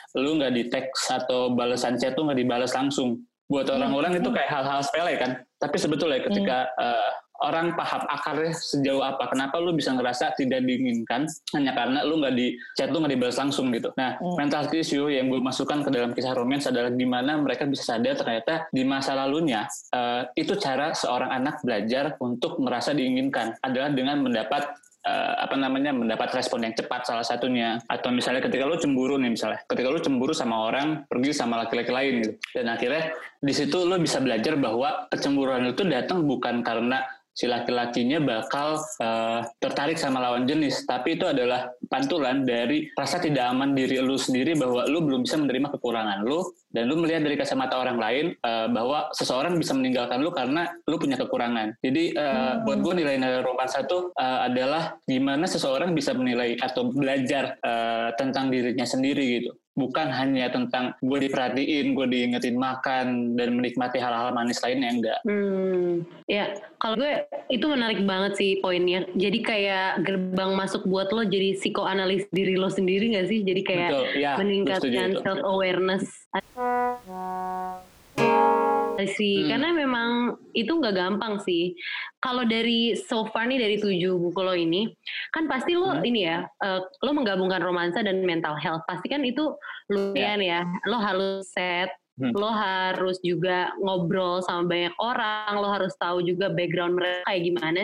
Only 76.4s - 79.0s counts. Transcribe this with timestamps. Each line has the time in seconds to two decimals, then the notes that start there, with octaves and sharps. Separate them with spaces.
76.57 B3
77.06 F#3
78.18 G#3 A#3 C#4